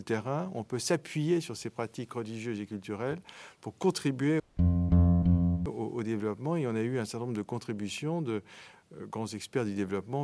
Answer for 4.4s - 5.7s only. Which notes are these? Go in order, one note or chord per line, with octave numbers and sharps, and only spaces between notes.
F2
F2
F2